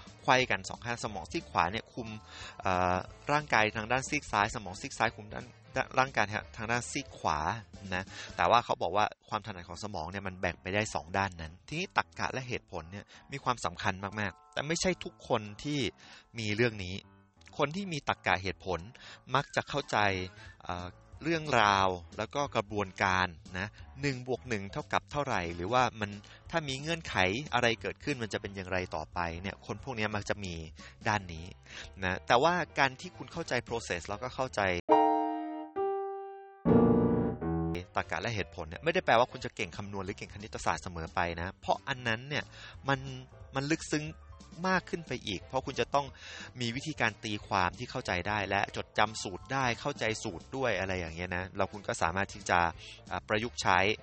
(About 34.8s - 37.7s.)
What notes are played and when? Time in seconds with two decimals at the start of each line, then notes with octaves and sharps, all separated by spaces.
34.89 D#4 A4 F5 G5 A#5
35.76 G4
36.65 B1 F2 A#2 D3 A#3 B3
37.41 E2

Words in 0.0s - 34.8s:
ไขว้กันสองข้างสมองซีกขวาเนี่ยคุมร่างกายทางด้านซีกซ้าย สมองซีกซ้ายคุมด้านร่างกายทางด้านซีกขวานะ แต่ว่าเขาบอกว่าความถนัดของสมองเนี่ยมันแบ่งไปได้ 2 ด้านนั้น ทีนี้ตรรกกะและเหตุผลเนี่ยมีความสำคัญมากๆ แต่ไม่ใช่ทุกคนที่ มีเรื่องนี้คนที่มีตรรกกะเหตุผลมักจะเข้าใจเรื่องราวแล้วก็กระบวนการนะหนึ่งบวกหนึ่งเท่ากับเท่าไหร่ หรือว่ามันถ้ามีเงื่อนไขอะไรเกิดขึ้นมันจะเป็นอย่างไรต่อไปเนี่ยคนพวกนี้มักจะมีด้านนี้ นะแต่ว่าการที่คุณเข้าใจ process แล้วก็เข้าใจ